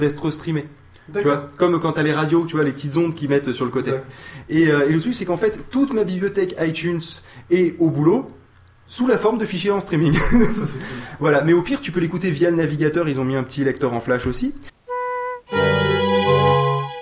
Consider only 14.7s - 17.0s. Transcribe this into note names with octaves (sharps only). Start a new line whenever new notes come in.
B4
F#2 D3 G3 A#4 B4 G#5
C#3 C6